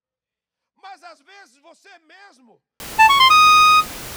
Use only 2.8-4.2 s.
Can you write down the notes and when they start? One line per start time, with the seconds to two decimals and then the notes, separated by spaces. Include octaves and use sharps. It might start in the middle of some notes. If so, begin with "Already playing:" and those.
2.99 A5
3.09 C#6
3.20 C6
3.30 D#6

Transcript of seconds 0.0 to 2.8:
Mas às vezes você mesmo